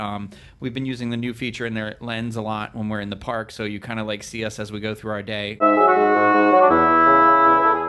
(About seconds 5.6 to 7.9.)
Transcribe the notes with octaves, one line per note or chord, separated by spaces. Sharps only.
G#2 E5
F#3 G#4
F#4
G#2
G#2
G#2
F#3
D4
E2 E4
E2
C#3
C#3
E2
B4
E2 A4
G#4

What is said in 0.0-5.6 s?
Um, we've been using the new feature in their lens a lot when we're in the park, so you kind of like see us as we go through our day.